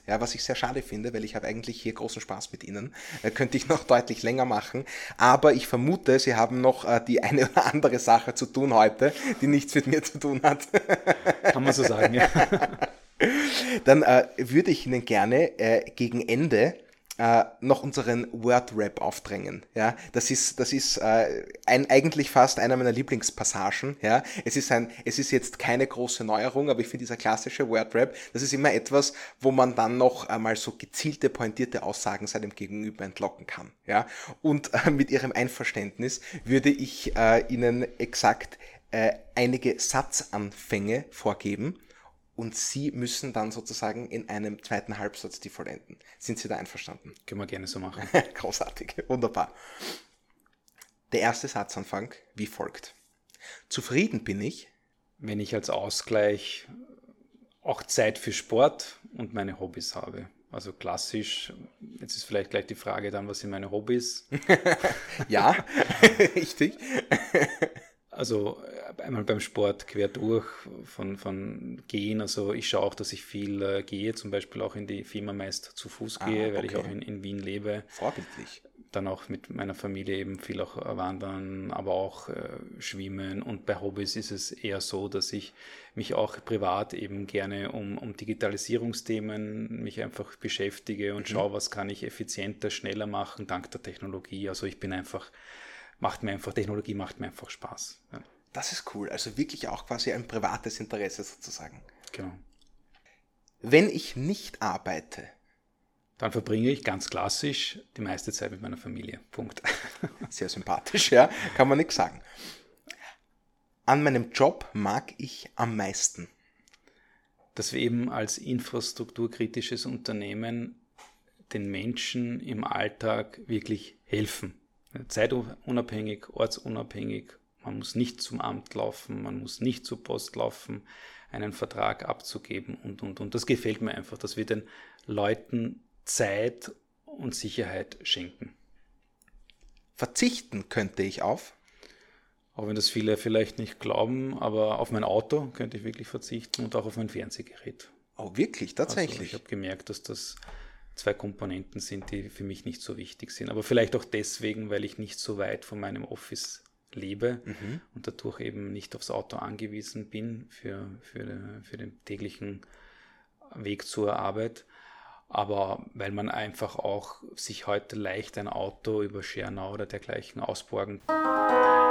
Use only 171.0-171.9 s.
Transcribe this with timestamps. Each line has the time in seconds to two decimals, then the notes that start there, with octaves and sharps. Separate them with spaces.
171.09 D#4
171.24 C4
171.36 G#4
171.49 B3
171.63 G#4